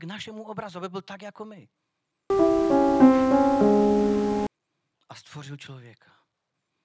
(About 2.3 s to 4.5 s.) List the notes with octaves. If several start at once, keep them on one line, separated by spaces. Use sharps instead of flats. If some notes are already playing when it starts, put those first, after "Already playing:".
Already playing: G4
E4
C#4
C4
C#4
G#3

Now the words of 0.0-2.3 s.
k našemu obrazu, aby byl tak jako my.